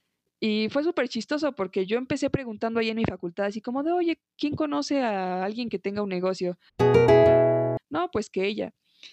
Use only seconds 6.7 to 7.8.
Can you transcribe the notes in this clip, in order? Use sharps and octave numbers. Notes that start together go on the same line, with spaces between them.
B2 G#4
A#4
E4 G#4
B2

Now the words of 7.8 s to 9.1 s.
No, pues que ella.